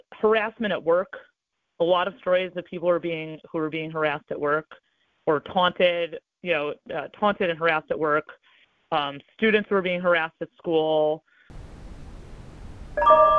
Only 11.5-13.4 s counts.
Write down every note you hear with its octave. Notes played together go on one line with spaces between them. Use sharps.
D5 D#5 A#5 D6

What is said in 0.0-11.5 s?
harassment at work. A lot of stories of people are being who are being harassed at work or taunted, you know, uh, taunted and harassed at work. Um, students who are being harassed at school.